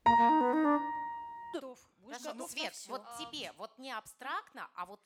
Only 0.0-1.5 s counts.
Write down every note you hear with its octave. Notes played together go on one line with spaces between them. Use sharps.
A#3 A#5
A#3
D#4
B3
D#4
D4